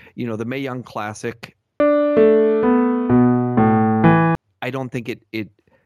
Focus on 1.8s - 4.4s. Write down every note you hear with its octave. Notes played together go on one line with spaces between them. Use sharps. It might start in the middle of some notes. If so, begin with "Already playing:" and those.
Already playing: D4
A3
B3
B2
A2
E3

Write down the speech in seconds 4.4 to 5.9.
I don't think it it